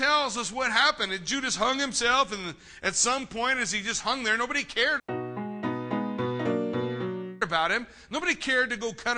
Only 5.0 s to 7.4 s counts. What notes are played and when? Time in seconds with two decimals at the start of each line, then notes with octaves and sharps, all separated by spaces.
5.08 B2 D#4 F#4
5.36 G#3
5.63 B2 B3 D#4
5.91 G#3 B3 D#4
6.18 B2 B3
6.39 D#4
6.45 F#3 A#3 D4
6.73 B2
7.00 F#3